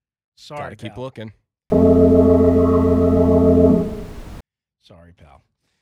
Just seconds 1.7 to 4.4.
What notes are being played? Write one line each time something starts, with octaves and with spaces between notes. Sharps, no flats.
F2 G#3 A3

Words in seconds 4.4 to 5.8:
Sorry, pal.